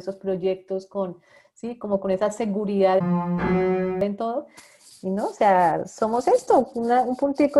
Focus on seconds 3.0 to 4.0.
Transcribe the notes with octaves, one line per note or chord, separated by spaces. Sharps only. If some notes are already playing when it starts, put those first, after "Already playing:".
Already playing: F3
F#3